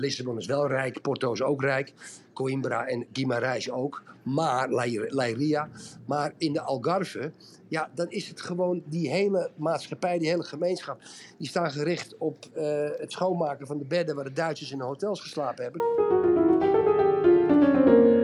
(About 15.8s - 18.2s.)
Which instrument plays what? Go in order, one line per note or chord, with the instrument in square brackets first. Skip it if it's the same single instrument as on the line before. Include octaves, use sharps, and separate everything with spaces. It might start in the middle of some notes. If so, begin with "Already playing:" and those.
Already playing: [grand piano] A#4
G#4
F#4
F4
E4
F#4
G4
A4
G#4
G4
F4
D4
C#4
C4
A#3